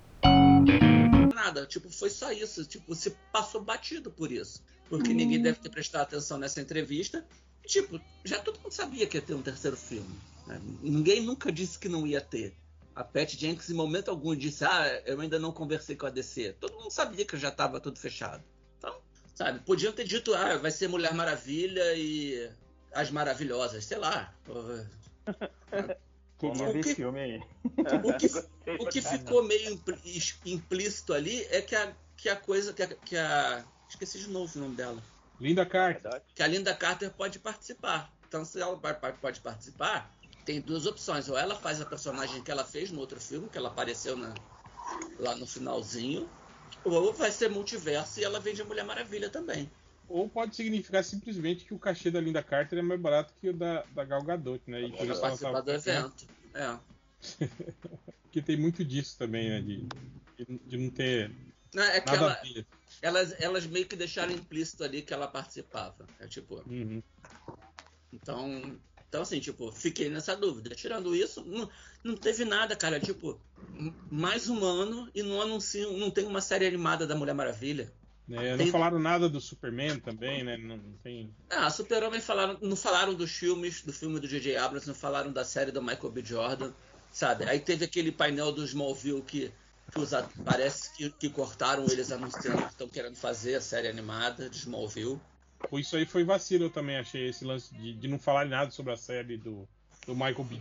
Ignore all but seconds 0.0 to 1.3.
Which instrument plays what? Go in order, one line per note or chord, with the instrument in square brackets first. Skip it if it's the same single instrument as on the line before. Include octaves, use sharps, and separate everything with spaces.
[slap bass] F#1 [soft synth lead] C#4 [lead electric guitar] F#5
[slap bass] F#2 A#2 [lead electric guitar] D4 B4
[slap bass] G#2 B2 [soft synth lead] D#3 [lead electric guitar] A#3
[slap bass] E1 F2 E3 [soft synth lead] C#4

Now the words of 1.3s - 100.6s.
nada. Tipo, foi só isso. Tipo, se passou batido por isso. Porque ninguém deve ter prestado atenção nessa entrevista. E, tipo, já todo mundo sabia que ia ter um terceiro filme. né? Ninguém nunca disse que não ia ter. A Pat Jenkins, em momento algum, disse, ah, eu ainda não conversei com a DC. Todo mundo sabia que já estava tudo fechado. Então, sabe, podiam ter dito, ah, vai ser Mulher Maravilha e As Maravilhosas, sei lá. Queria O ver que- esse filme aí. O que, o que ficou meio impl- is- implícito ali é que a, que a coisa. Que a, que a- Esqueci de novo o nome dela. Linda Carter. Verdade. Que a Linda Carter pode participar. Então, se ela pode participar, tem duas opções. Ou ela faz a personagem que ela fez no outro filme, que ela apareceu na- lá no finalzinho. Ou vai ser multiverso e ela vem de Mulher Maravilha também. Ou pode significar simplesmente que o cachê da Linda Carter é mais barato que o da, da Gal Gadot, né? E por isso participar do evento. É. Porque tem muito disso também, né? De, de, de não ter Não, é que nada ela, a ver. elas, elas meio que deixaram implícito ali que ela participava. É tipo. Uhum. Então, então assim, tipo, fiquei nessa dúvida. Tirando isso, não, não teve nada, cara. Tipo, mais um ano e não anunciam, não tem uma série animada da Mulher Maravilha. Não Tem- falaram nada do Superman também, né? Não, não tem. Ah, Super-Homem falaram, não falaram dos filmes, do filme do J.J. Abrams, não falaram da série do Michael B. Jordan, sabe? Aí teve aquele painel do Smallville que, que os parece que, que cortaram eles anunciando que estão querendo fazer a série animada de Smallville. Isso aí foi vacilo, eu também achei esse lance de, de não falar nada sobre a série do, do Michael B.